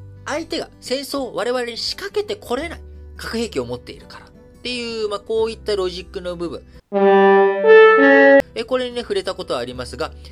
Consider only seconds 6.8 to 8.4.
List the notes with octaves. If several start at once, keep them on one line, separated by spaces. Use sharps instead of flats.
G3
A4
C#4